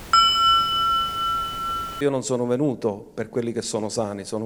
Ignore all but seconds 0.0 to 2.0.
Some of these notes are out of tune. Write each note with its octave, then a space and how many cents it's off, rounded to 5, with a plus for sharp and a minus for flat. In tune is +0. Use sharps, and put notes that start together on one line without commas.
E6 +40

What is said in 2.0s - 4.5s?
io non sono venuto per quelli che sono sani, sono